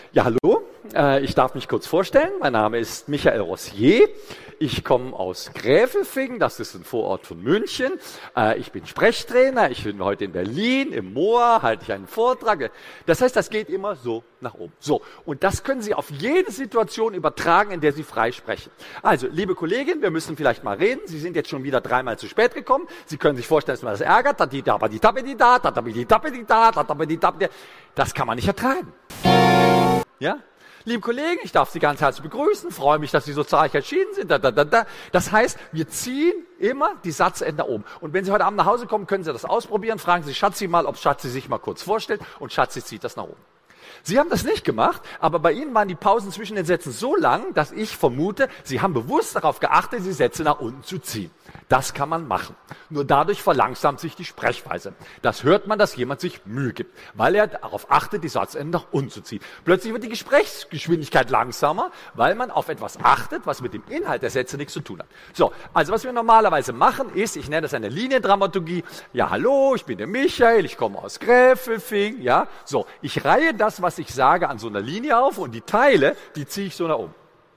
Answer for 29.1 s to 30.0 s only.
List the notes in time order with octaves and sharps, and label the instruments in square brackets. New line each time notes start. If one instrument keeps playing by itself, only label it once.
[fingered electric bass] C3 F#3 [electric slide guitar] F4 [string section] A4 A#4 C#5 [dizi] F#5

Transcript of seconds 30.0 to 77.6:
Ja? Liebe Kollegen, ich darf Sie ganz herzlich begrüßen, freue mich, dass Sie so zahlreich erschienen sind. Da, da, da, da. Das heißt, wir ziehen immer die Satzende oben. Und wenn Sie heute Abend nach Hause kommen, können Sie das ausprobieren. Fragen Sie Schatzi mal, ob Schatzi sich mal kurz vorstellt und Schatzi zieht das nach oben. Sie haben das nicht gemacht, aber bei Ihnen waren die Pausen zwischen den Sätzen so lang, dass ich vermute, Sie haben bewusst darauf geachtet, die Sätze nach unten zu ziehen. Das kann man machen. Nur dadurch verlangsamt sich die Sprechweise. Das hört man, dass jemand sich Mühe gibt, weil er darauf achtet, die Satzenden nach unten zu ziehen. Plötzlich wird die Gesprächsgeschwindigkeit langsamer, weil man auf etwas achtet, was mit dem Inhalt der Sätze nichts zu tun hat. So, also was wir normalerweise machen ist, ich nenne das eine Liniendramaturgie. Ja, hallo, ich bin der Michael, ich komme aus Gräfelfing, ja. So, ich reihe das, was was ich sage, an so einer Linie auf und die Teile, die ziehe ich so nach oben.